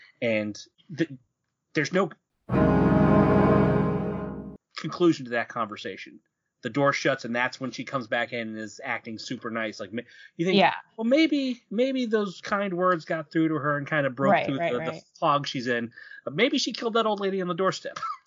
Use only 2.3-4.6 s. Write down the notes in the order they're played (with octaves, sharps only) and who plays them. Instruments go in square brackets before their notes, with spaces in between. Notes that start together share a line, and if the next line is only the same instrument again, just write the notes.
[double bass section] C2 F#2 C3 D#3 F3 G#3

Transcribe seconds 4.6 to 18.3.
conclusion to that conversation. The door shuts, and that's when she comes back in and is acting super nice. Like you think, yeah. well, maybe maybe those kind words got through to her and kind of broke Right, through right, the, the fog she's in. But maybe she killed that old lady on the doorstep.